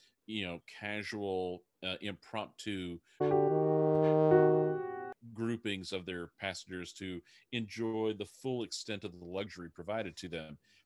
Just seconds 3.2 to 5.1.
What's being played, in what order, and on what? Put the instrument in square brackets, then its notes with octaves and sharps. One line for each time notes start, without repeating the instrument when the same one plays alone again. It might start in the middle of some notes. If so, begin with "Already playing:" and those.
Already playing: [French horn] D3 [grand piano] F#4
[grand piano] G4
[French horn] D#3
[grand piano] F#4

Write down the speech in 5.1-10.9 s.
groupings of their passengers to enjoy the full extent of the luxury provided to them